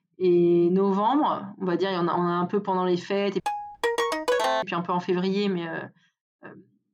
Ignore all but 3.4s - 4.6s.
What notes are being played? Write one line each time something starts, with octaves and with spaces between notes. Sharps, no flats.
G#5
A#4
A#4 C#6
D#4
B4 C#5
A3 C4